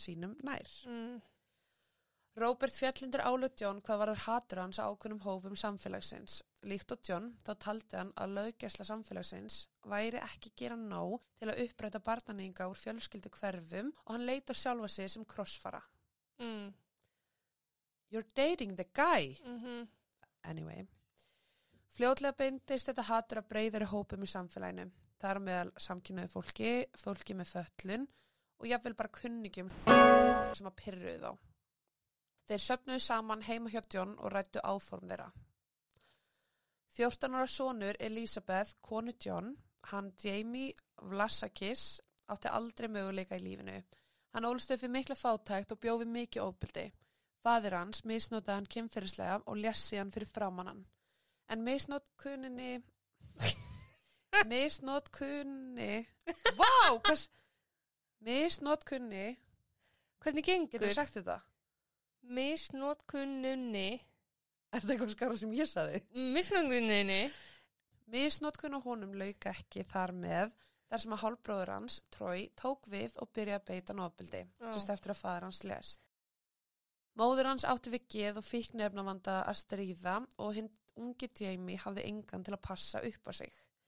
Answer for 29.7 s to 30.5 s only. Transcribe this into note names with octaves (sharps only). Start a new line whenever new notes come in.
A3 B3 C#5